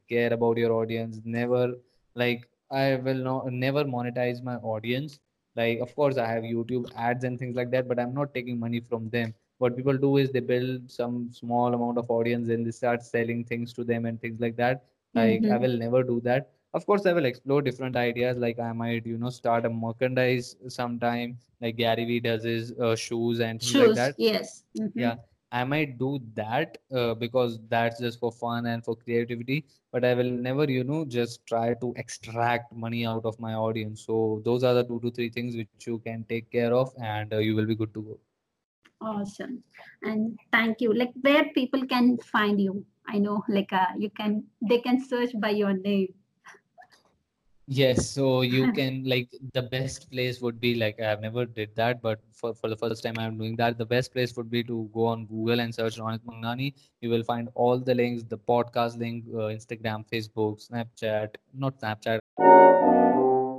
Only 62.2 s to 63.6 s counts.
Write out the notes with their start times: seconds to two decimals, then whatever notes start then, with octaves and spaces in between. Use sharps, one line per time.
62.39 A#1 C#4 F#4 D5 F#5 A#5
62.80 F#2 B3 D4 D#5 F5 A5
63.13 C3